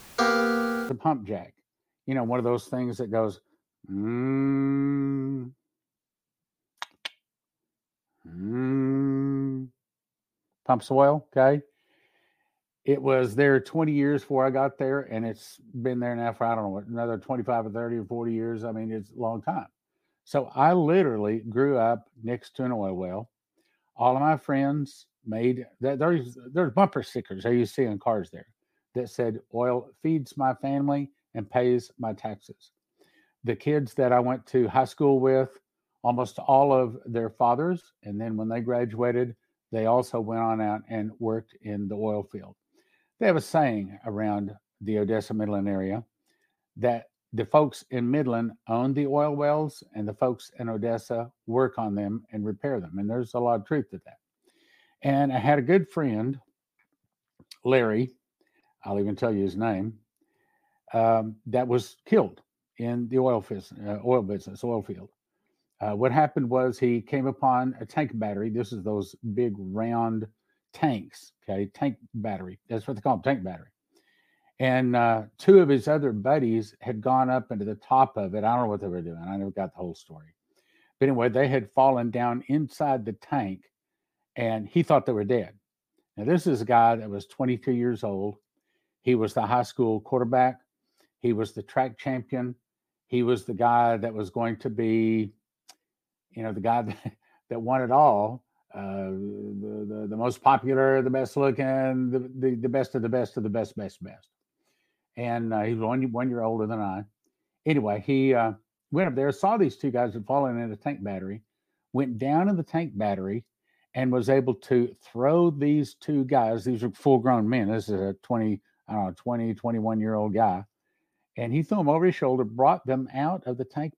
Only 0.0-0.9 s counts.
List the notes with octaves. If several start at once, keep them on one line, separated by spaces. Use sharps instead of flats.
A#3 B3 G4